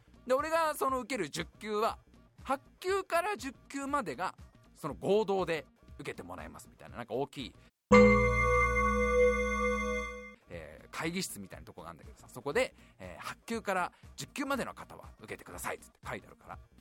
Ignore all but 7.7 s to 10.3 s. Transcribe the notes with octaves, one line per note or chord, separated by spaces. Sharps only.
A#1 G#3 B4 C#6 D6 C7